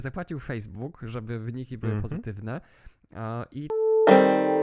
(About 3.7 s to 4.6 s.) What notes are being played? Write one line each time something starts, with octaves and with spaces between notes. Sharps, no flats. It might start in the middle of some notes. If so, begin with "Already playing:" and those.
Already playing: A4
D#3 G3 C4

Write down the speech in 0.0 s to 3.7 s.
zapłacił Facebook, żeby wyniki były mhm. pozytywne, i